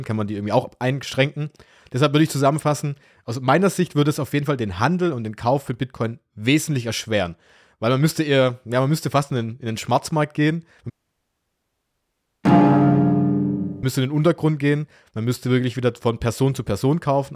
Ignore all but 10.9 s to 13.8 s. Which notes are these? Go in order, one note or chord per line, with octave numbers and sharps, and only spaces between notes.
G2 C#3 F3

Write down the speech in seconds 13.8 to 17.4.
müsste in den Untergrund gehen, man müsste wirklich wieder von Person zu Person kaufen.